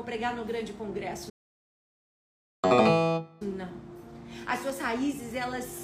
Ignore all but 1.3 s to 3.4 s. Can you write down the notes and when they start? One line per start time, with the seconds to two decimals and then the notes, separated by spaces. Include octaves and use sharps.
2.64 F#2
2.71 B2
2.78 A2
2.86 E3